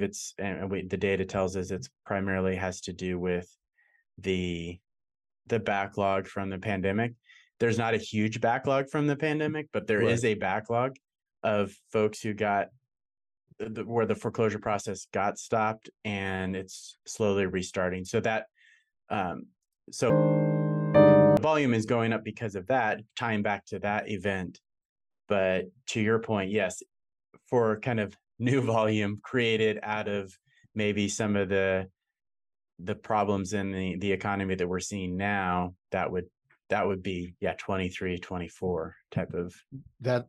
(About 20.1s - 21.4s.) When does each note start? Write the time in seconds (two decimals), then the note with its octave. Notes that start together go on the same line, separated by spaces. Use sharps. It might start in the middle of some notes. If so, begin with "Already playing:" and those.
Already playing: D#3 G#3 D4 C5
20.94 G2 D3 G#3 D#4 D5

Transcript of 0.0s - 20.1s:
it's and we, the data tells us it's primarily has to do with the the backlog from the pandemic. There's not a huge backlog from the pandemic, but there right. is a backlog of folks who got the, where the foreclosure process got stopped and it's slowly restarting. So that um, so